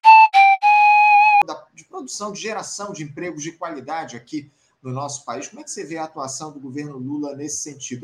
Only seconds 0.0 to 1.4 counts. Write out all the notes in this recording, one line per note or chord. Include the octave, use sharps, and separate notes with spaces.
A5
G5
G#5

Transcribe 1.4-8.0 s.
de produção, de geração de empregos de qualidade aqui no nosso país. Como é que você vê a atuação do governo Lula nesse sentido?